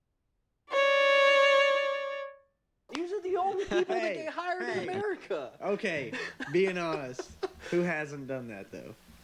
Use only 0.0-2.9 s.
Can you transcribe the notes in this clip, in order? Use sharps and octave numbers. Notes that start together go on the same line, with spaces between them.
C#5 D5